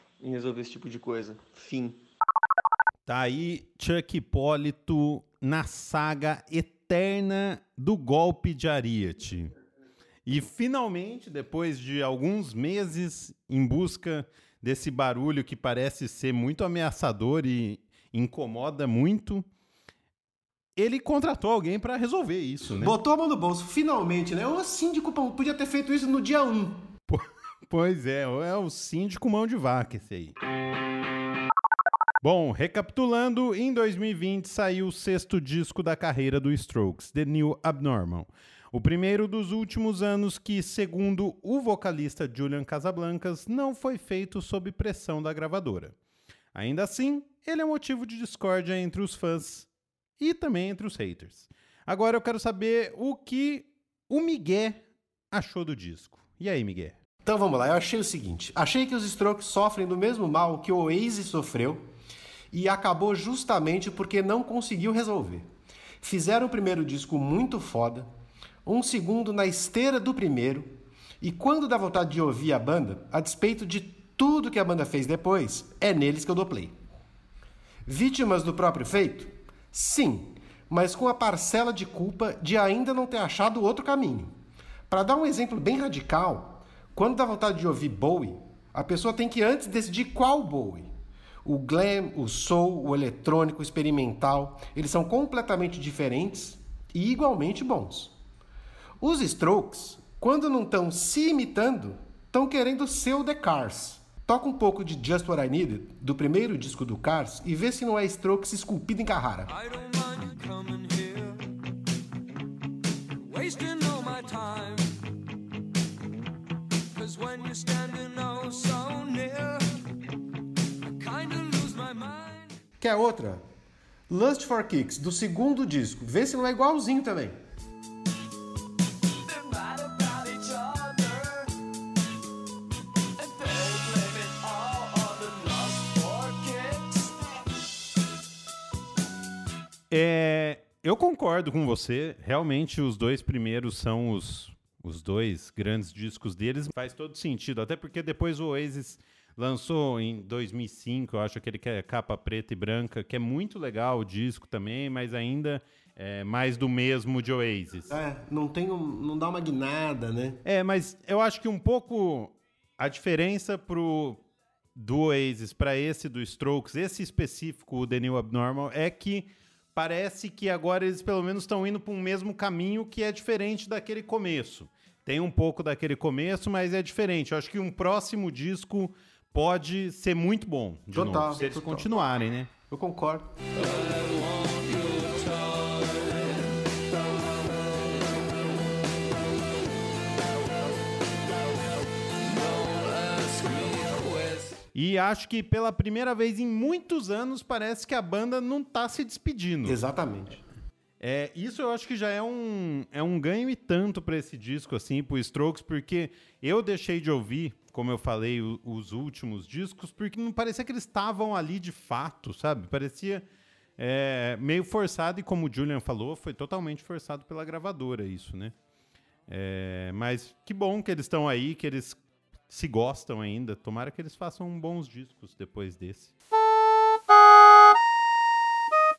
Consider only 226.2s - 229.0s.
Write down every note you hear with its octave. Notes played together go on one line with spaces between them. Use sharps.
A4
G#4 F#5
A#5
D#5